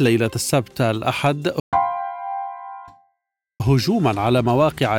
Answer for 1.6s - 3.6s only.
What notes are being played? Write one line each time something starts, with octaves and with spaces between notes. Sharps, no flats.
F5 G5 B5 C6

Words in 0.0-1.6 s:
ليلة السبت الأحد